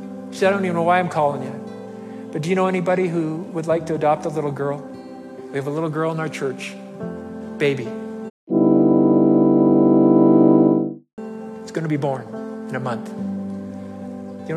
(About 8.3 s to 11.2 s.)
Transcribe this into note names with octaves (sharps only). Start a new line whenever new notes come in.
D3 G3 B3 D#4 E4